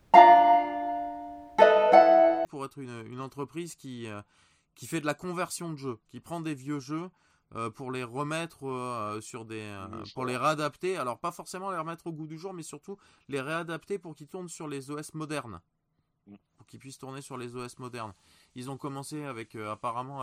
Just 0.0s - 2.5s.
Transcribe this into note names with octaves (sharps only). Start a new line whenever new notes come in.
D4 F4 F5 A#5
A4 B4 D#5
E4 F#5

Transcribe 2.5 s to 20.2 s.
pour être une, une entreprise qui qui fait de la conversion de jeux, qui prend des vieux jeux pour les remettre sur des pour les réadapter. Alors pas forcément les remettre au goût du jour mais surtout les réadapter pour qu'ils tournent sur les OS modernes pour qu'ils puissent tourner sur les OS modernes. Ils ont commencé avec euh, apparemment